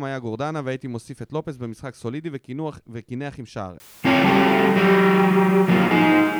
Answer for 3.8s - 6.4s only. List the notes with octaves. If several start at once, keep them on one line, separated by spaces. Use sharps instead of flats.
C#3 C4 F4 C#5 A5
G3 F#4 G4 A4
F#3 G4
F3 F#3 A#3 F4
D#4 G#4